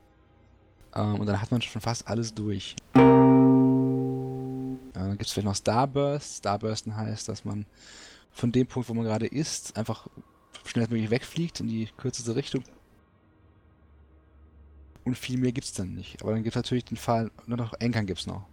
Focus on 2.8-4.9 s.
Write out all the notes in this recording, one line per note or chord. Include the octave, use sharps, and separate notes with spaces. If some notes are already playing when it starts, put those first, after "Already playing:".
C3 A#4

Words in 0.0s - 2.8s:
Ähm, und dann hat man schon fast alles durch.